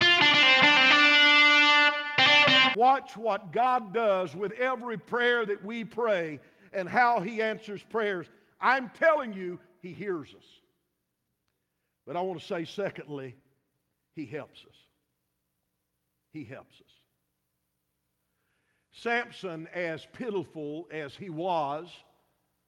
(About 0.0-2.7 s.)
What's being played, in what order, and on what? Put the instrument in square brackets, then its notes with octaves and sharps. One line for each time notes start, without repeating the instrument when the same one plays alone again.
[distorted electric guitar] F4
D4
D4
C4
D4
C4
D4
C4
D4
C4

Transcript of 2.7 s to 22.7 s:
watch what God does with every prayer that we pray and how He answers prayers. I'm telling you, He hears us. But I want to say, secondly, He helps us. He helps us. Samson, as pitiful as he was,